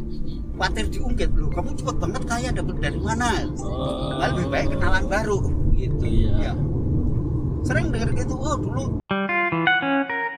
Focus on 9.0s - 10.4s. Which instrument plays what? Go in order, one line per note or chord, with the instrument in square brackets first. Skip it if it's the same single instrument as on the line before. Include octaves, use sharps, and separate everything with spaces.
[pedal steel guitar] G3
F4
E3
F#5
C#4
A#4